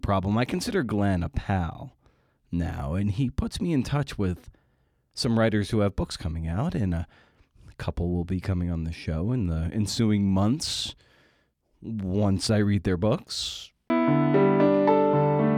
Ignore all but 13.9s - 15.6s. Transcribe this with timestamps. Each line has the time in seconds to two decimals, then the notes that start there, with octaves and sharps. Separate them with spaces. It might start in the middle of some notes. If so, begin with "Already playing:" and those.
Already playing: B3 E4
14.07 D3
14.34 G3
14.60 D4
14.87 A4
15.13 D3
15.39 A3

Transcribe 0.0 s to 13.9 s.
problem. I consider Glenn a pal now, and he puts me in touch with some writers who have books coming out, and a couple will be coming on the show in the ensuing months. Once I read their books,